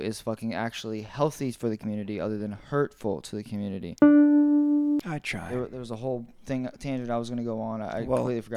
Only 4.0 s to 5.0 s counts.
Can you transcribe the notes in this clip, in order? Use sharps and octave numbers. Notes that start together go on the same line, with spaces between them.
D4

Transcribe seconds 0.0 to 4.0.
is fucking actually healthy for the community, other than hurtful to the community.